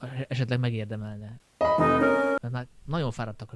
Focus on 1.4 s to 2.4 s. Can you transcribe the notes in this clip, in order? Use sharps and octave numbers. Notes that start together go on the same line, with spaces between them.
D#5 B5
F1 D#4
C#4 A#4